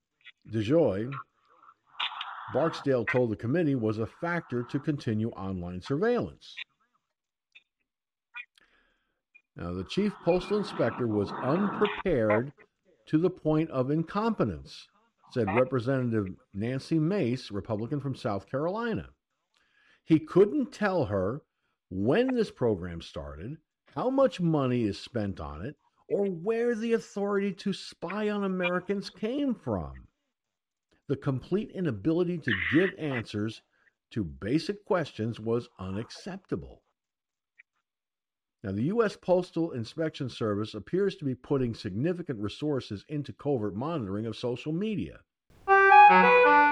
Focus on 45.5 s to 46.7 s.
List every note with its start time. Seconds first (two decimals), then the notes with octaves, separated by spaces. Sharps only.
45.69 G4
45.91 G#5
46.10 F#3
46.23 B4
46.45 D4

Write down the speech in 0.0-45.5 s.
DeJoy, Barksdale told the committee, was a factor to continue online surveillance. Now, the chief postal inspector was unprepared to the point of incompetence, said Representative Nancy Mace, Republican from South Carolina. He couldn't tell her when this program started, how much money is spent on it, or where the authority to spy on Americans came from. The complete inability to give answers to basic questions was unacceptable. Now, the U.S. Postal Inspection Service appears to be putting significant resources into covert monitoring of social media